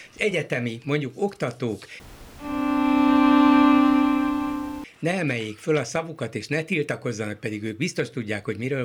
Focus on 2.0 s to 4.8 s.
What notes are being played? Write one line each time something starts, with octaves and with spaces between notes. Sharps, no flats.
C4 D4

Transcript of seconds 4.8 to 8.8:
ne emeljék föl a szavukat és ne tiltakozzanak, pedig ők biztos tudják, hogy miről